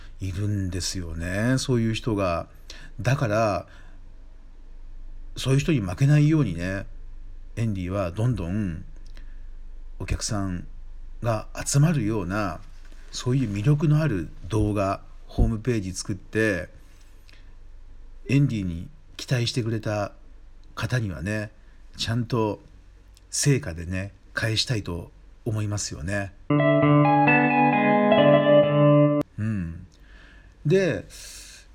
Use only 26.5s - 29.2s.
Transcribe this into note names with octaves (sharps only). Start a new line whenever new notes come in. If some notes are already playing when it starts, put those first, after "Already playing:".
Already playing: D3
E5
D3
G#5
B3 A5
G#5
G#3 G#5
E5
D3 D5
E5
D5
D3 D5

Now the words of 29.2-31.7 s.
うん、で